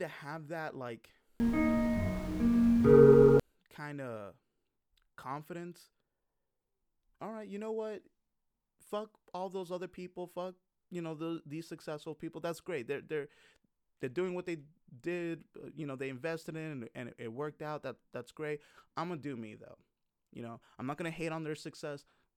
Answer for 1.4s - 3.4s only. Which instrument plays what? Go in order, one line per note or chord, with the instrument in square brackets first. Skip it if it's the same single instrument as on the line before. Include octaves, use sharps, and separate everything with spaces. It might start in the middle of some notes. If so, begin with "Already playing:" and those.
Already playing: [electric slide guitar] A#3
D#4
F#2
A#3
[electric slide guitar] C#3 [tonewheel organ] G#4 A#4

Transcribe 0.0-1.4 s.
to have that like